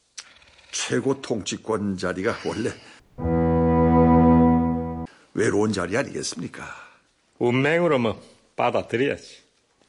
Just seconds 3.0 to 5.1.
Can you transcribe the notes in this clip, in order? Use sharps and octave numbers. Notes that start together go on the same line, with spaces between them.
E2 B3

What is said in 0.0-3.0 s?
최고 통치권 자리가 원래